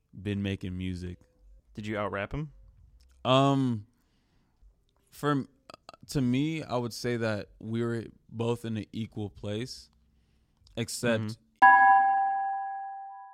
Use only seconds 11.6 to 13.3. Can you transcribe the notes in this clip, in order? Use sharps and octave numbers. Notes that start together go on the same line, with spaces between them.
G5 B5 G#6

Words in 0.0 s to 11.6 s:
been making music. Did you out rap him? Um, for to me, I would say that we were both in an equal place, except Mhm.